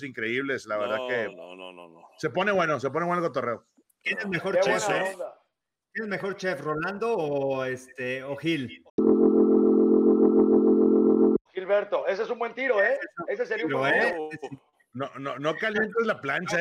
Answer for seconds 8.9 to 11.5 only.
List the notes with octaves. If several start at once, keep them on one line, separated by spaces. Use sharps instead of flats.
A3 C4 D#4 F4 G4 A4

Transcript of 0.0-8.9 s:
increíbles, la verdad que no, no, no, no. se pone bueno, se pone bueno el cotorreo. ¿Quién es mejor chef? ¿Quién es mejor chef, Rolando o este o Gil?